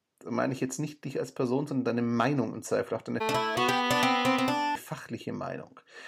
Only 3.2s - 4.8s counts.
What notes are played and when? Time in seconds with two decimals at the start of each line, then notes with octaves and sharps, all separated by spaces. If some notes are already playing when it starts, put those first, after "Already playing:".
Already playing: A3
3.29 D4
3.34 E4
3.57 B3 F#4
3.69 G4
3.91 D4
4.03 C4
4.25 C4
4.38 C4
4.48 D4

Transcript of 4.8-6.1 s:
fachliche Meinung.